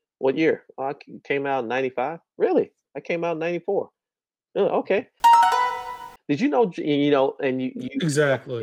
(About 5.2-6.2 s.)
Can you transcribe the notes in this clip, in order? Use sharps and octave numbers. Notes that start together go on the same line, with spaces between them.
A#5
E6
F#5
B4